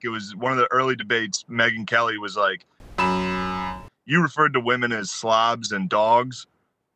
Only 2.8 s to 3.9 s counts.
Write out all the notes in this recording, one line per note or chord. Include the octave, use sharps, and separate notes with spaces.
F#2 B5 E7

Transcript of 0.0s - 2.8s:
It was one of the early debates. Megyn Kelly was like,